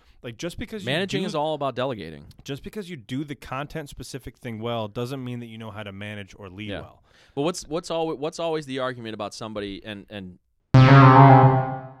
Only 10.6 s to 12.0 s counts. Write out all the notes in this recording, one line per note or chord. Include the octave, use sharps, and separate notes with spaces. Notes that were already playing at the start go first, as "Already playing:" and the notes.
C3
C#3
C3
C#3
C3